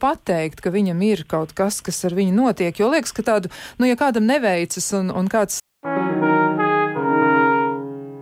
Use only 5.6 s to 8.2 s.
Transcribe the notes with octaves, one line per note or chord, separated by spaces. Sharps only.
E3 C#4
F#3
D#3
D#3 A#4
G#4
C#3 A#4
D#3
C#3
C#3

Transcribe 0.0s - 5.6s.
pateikt, ka viņam ir kaut kas, kas ar viņu notiek? Jo liekas, ka tādu, nu, ja kādam neveicas un, un kāds